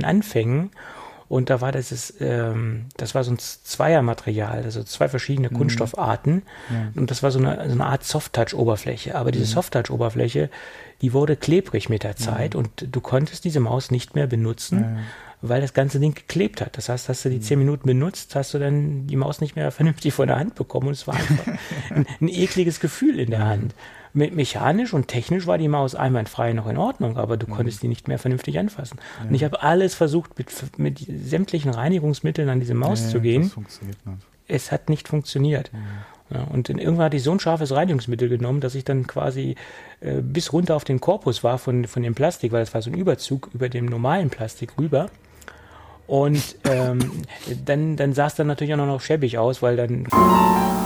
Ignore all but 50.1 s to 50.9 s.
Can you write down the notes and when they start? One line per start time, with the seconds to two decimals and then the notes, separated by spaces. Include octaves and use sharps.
50.12 A#1 A2 F#3 C6
50.29 A#5
50.35 A5
50.56 G5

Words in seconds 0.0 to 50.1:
Anfängen und da war das, ähm, das war so ein Zweiermaterial, also zwei verschiedene mhm. Kunststoffarten. Ja. Und das war so eine, so eine Art Soft-Touch-Oberfläche. Aber diese mhm. Soft-Touch-Oberfläche, die wurde klebrig mit der Zeit mhm. und du konntest diese Maus nicht mehr benutzen. Weil das ganze Ding geklebt hat. Das heißt, hast du die zehn Minuten benutzt, hast du dann die Maus nicht mehr vernünftig vor der Hand bekommen und es war einfach ein, ein ekliges Gefühl in der Hand. Me mechanisch und technisch war die Maus einwandfrei noch in Ordnung, aber du mhm. konntest die nicht mehr vernünftig anfassen. Ja. Und ich habe alles versucht, mit, mit sämtlichen Reinigungsmitteln an diese Maus ja, zu gehen. Es hat nicht funktioniert. Mhm. Ja, und irgendwann hatte ich so ein scharfes Reinigungsmittel genommen, dass ich dann quasi äh, bis runter auf den Korpus war von, von dem Plastik, weil das war so ein Überzug über dem normalen Plastik rüber. Und ähm, dann, dann sah es dann natürlich auch noch schäbig aus, weil dann mhm.